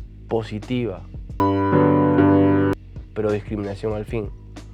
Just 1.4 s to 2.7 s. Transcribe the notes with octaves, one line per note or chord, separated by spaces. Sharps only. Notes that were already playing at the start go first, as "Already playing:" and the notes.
Already playing: G2 B5
D3 F#3 B3
G2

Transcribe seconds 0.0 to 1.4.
positiva,